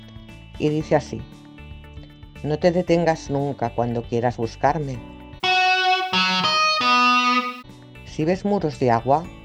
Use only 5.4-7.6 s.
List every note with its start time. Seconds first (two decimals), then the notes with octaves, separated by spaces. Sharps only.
5.44 F#4
6.13 F#3
6.44 D#5
6.81 B3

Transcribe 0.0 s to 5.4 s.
Y dice así, no te detengas nunca cuando quieras buscarme.